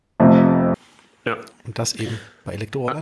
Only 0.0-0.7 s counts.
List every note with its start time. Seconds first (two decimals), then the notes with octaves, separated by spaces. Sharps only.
0.20 F1 F2 C3 F3 A3